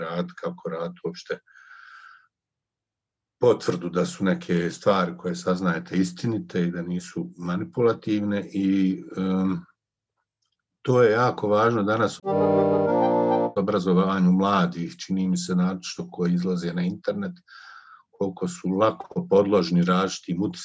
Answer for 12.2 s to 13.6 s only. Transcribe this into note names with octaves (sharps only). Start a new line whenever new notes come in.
G2 D#3 G3 G4
G#4
G4
G#4
A#2 F3 A#3 D4 A#4
G5
G5